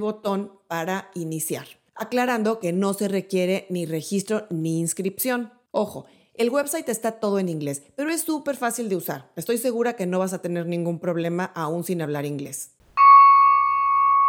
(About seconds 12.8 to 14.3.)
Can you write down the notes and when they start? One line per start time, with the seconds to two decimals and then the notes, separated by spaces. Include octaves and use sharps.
12.97 C#6 D6 C#7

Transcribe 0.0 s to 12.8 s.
botón para iniciar, aclarando que no se requiere ni registro ni inscripción. Ojo, el website está todo en inglés, pero es súper fácil de usar. Estoy segura que no vas a tener ningún problema aún sin hablar inglés.